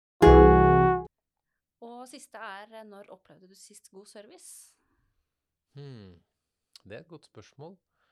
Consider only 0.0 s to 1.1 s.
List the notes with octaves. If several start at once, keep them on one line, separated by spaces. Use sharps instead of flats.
C2 E3 F#4 G#4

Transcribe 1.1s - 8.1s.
Og siste er eh, når opplevde du sist god service? Hmm. Det er et godt spørsmål.